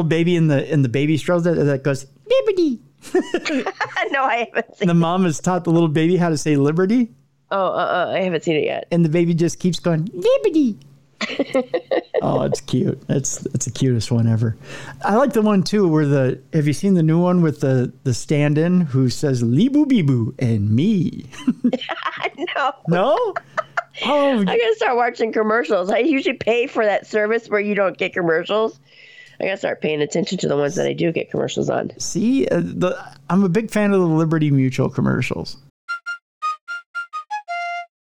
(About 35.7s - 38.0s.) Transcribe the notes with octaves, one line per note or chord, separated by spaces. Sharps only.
F6
F6
D#6
F6
F6
D#6
G#5
F5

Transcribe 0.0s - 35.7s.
baby in the in the baby stroller that, that goes liberty. no, I haven't seen. The mom has taught the little baby how to say liberty. Oh, uh, uh, I haven't seen it yet. and the baby just keeps going liberty. oh, it's cute. That's that's the cutest one ever. I like the one too where the have you seen the new one with the the stand-in who says "Libu Bibu" and me? no. no, Oh, I gotta start watching commercials. I usually pay for that service where you don't get commercials. I gotta start paying attention to the ones that I do get commercials on. see, uh, the I'm a big fan of the Liberty Mutual commercials.